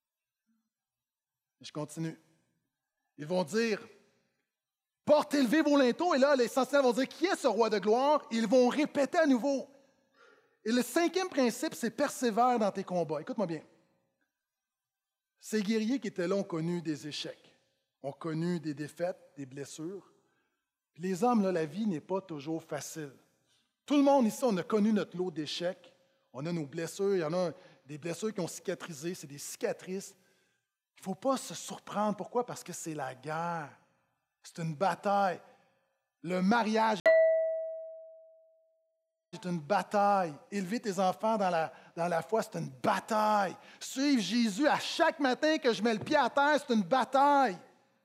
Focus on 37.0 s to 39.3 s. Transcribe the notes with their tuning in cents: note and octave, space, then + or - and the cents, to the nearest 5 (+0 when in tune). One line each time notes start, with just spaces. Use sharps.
E5 -35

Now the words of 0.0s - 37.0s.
je continue. Ils vont dire Portez, élevez vos linteaux. Et là, les sentinelles vont dire Qui est ce roi de gloire? Ils vont répéter à nouveau. Et le cinquième principe, c'est persévère dans tes combats. Écoute-moi bien. Ces guerriers qui étaient là ont connu des échecs, ont connu des défaites, des blessures. Les hommes, la vie n'est pas toujours facile. Tout le monde ici, on a connu notre lot d'échecs. On a nos blessures. Il y en a des blessures qui ont cicatrisé. C'est des cicatrices. Il ne faut pas se surprendre. Pourquoi? Parce que c'est la guerre. C'est une bataille. Le mariage